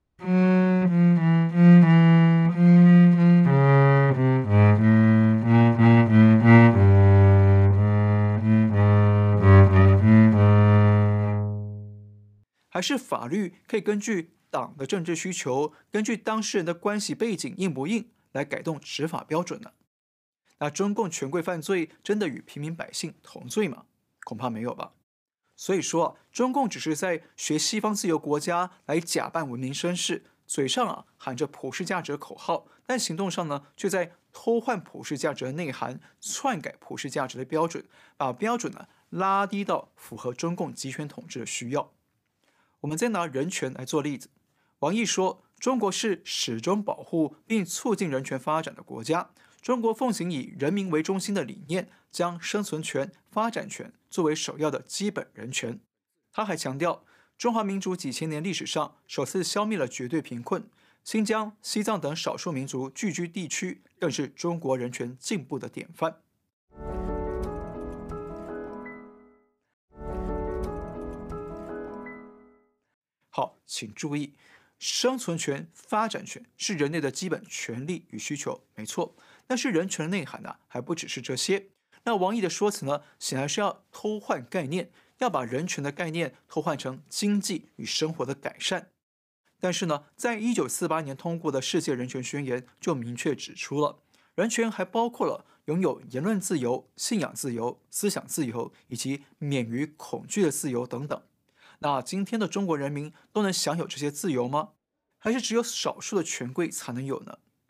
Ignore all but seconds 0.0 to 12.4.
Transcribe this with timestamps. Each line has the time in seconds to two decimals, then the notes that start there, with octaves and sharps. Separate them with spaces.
0.23 F#3
0.89 F3
1.21 E3
1.55 F3
1.87 E3
2.53 F3
3.17 F3
3.50 C#3
4.15 C3
4.49 G#2
4.82 A2
5.47 A#2
5.79 A#2
6.11 A2
6.45 A#2
6.77 G2
7.75 G#2
8.42 A2
8.74 G#2
9.39 G2
9.71 G2
10.05 A2
10.37 G#2